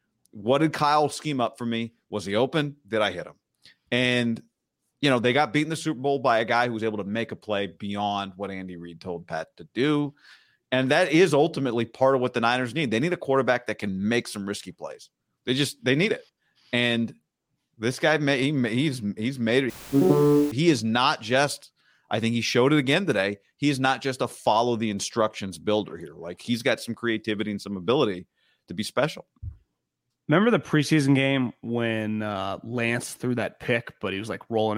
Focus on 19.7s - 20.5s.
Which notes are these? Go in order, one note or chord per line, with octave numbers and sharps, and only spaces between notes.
C#3
F#3
D3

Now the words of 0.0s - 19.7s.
What did Kyle scheme up for me? Was he open? Did I hit him? And you know, they got beaten the Super Bowl by a guy who was able to make a play beyond what Andy Reid told Pat to do. And that is ultimately part of what the Niners need. They need a quarterback that can make some risky plays. They just they need it. And this guy he, he's he's made it.